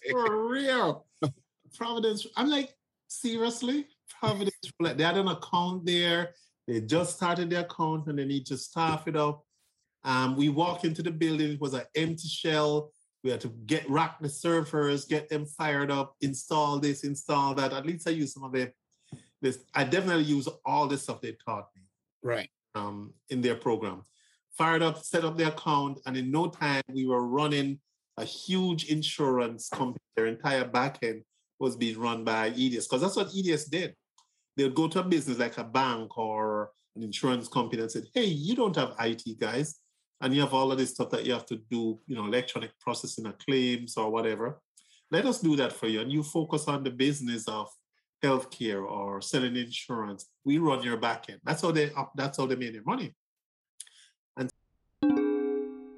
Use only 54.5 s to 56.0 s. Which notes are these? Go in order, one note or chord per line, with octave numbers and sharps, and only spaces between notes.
D4
C4
G#4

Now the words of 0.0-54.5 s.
for real. Providence. I'm like, seriously? Providence. They had an account there. They just started their account and they need to staff it up. Um, we walked into the building. It was an empty shell. We had to get rack the servers, get them fired up, install this, install that. At least I used some of it. This I definitely use all the stuff they taught me. Right. Um, in their program. Fired up, set up the account, and in no time we were running a huge insurance company. Their entire backend was being run by EDS because that's what EDS did. They would go to a business like a bank or an insurance company and said, "Hey, you don't have IT guys and you have all of this stuff that you have to do, you know, electronic processing of claims or whatever. Let us do that for you. And you focus on the business of healthcare or selling insurance. We run your backend. That's how they that's how they made their money. And